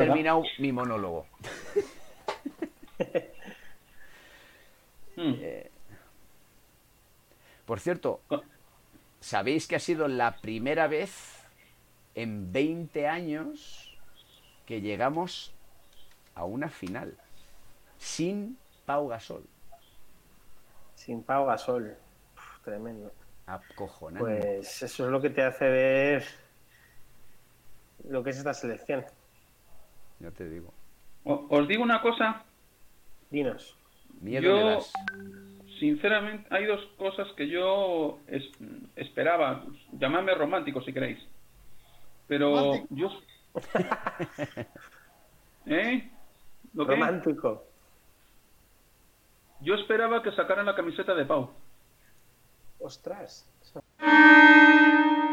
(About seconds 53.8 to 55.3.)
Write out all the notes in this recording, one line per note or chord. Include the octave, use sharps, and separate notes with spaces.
D4 D#4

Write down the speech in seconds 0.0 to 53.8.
verdad. terminado mi monólogo. Mm. Por cierto, ¿sabéis que ha sido la primera vez en 20 años que llegamos a una final sin Pau Gasol? Sin Pau Gasol. Tremendo. Acojonante. Pues eso es lo que te hace ver lo que es esta selección. Ya te digo. O- Os digo una cosa Dinos. Miedo Yo- me das. Sinceramente, hay dos cosas que yo es- esperaba. Llamadme romántico si queréis. Pero Romántico. yo. ¿Eh? Romántico. Yo esperaba que sacaran la camiseta de Pau. Ostras, esa